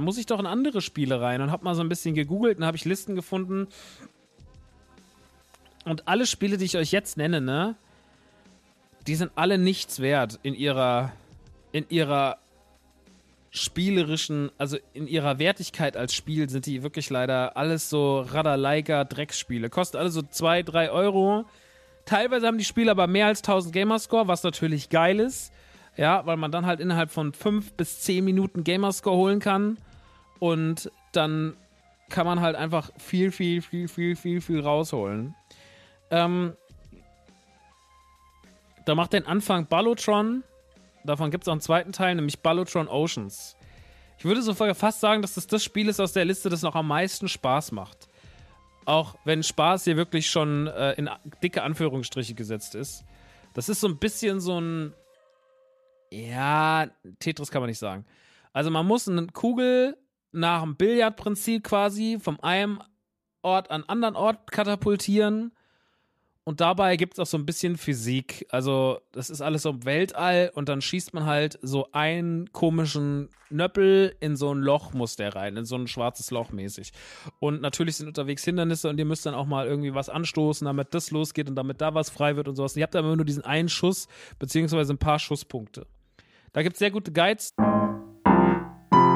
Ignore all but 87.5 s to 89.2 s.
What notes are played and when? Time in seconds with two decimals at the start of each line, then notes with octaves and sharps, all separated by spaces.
87.58 A1 G#2 G#3
88.26 C2 C3 F3
88.92 C3 F3 B5